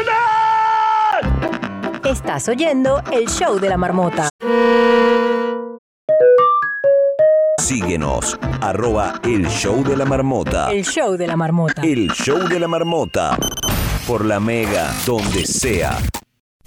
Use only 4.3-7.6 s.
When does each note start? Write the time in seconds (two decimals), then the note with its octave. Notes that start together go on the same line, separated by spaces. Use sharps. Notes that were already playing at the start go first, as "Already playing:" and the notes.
4.44 A#3 B4
6.09 D#5
6.20 B4
6.38 D6
6.62 G#6
6.84 C#5
7.19 D#5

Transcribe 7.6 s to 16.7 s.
Síguenos, arroba el show de la marmota. El show de la marmota. El show de la marmota. por la Mega, donde sea.